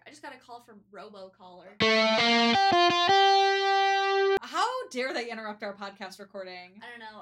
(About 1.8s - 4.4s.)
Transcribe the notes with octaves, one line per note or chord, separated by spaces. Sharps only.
A3
A#3
G4
F4
F4
G4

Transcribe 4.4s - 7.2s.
How dare they interrupt our podcast recording? I don't know.